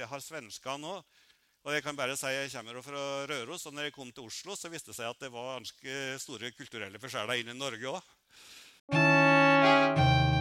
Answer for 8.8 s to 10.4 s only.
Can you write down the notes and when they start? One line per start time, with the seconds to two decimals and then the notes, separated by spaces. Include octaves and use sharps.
8.92 D#3 C#4 E4 A5
9.62 G4 G#4 E5 C6 F6
9.95 D#2 C3 D#3 G5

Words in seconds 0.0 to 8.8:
Det har svenskene òg. Og jeg kan bare si jeg kommer fra Røros, og når jeg kom til Oslo, så viste det seg at det var ganske store kulturelle forskjeller inn i Norge òg.